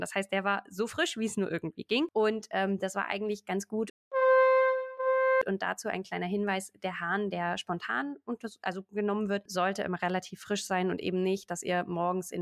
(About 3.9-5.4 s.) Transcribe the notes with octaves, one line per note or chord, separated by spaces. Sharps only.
C5
C5